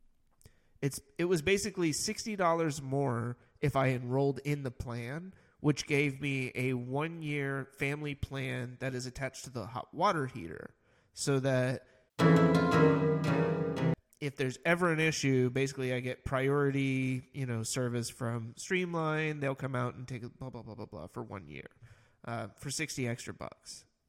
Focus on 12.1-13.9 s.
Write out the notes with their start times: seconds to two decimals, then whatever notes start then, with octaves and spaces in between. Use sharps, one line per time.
12.19 F2 C#3 E3 E4
12.36 E4
12.54 F4
12.71 F#2 D#3 G3 E4
13.24 F#2 C#3 E3 G3
13.76 C3 E3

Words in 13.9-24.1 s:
if there's ever an issue, basically I get priority, you know, service from Streamline. They'll come out and take blah blah blah blah blah for one year. uh, for sixty extra bucks.